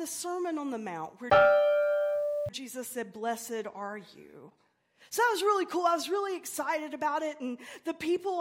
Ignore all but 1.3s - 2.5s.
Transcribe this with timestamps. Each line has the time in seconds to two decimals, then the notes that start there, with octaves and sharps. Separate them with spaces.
1.31 D5 G5 E6 F6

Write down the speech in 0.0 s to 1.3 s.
the Sermon on the Mount where